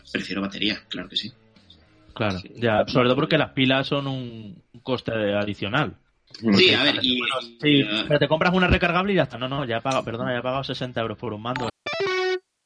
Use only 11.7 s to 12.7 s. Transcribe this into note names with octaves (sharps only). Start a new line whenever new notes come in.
D5
E5
G4
F#4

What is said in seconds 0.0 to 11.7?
prefiero batería, claro que sí. Claro, ya, sobre todo porque las pilas son un coste adicional. Sí, a ver, y... Sí, eh, pero te compras una recargable y ya está. No, no, ya he pagado, perdona, ya he pagado 60 euros por un mando.